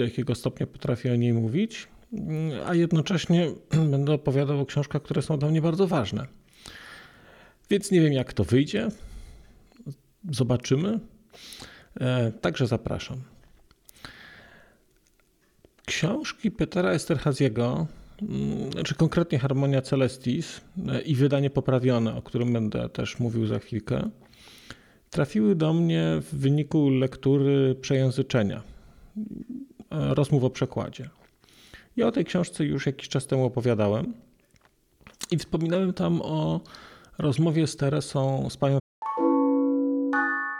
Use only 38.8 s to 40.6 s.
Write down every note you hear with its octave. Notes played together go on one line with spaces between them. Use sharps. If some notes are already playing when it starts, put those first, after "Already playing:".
A5 C#6
C#4 E4 B4
G#5 C#6 D#6 F#6 A6